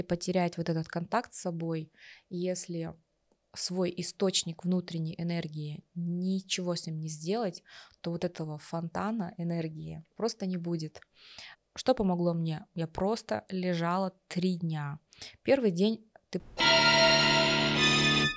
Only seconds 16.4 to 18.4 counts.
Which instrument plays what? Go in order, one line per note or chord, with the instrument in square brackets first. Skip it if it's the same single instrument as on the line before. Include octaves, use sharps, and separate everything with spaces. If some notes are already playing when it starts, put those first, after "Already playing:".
[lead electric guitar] D2 E4 [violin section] E5 A#5 F6
[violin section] D#6 A6